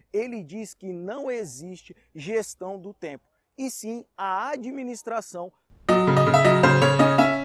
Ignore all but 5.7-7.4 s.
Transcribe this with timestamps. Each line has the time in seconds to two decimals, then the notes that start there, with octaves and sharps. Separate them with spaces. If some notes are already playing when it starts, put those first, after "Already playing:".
5.89 F#3 D#5
6.07 C#3
6.17 D#5
6.27 C#3
6.34 E5
6.44 F#3 D#5
6.63 C#3 C5
6.82 C#3 C#5
6.99 C#4 D#5
7.18 C#4 E5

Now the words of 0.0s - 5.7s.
ele diz que não existe gestão do tempo, e sim a administração